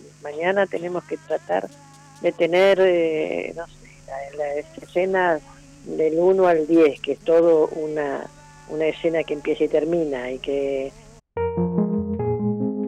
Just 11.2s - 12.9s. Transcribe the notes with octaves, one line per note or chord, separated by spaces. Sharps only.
F2 A#4
F3
G#3
F2
A#2 G#4
G#3
C4